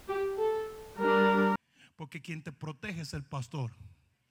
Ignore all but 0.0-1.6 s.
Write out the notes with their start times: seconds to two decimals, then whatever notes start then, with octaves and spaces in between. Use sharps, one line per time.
0.08 G4
0.38 A4
0.99 G3 D4 A#4